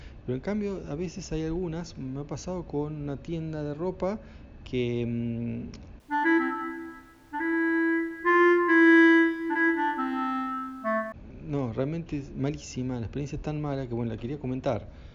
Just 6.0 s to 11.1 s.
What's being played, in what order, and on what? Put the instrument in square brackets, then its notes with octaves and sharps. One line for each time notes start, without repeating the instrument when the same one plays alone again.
[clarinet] D4
E4
C4
D4
E4
F4
E4
D4
E4
D4
C4
A3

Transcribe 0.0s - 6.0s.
Pero en cambio, a veces hay algunas, me ha pasado con una tienda de ropa que mmm,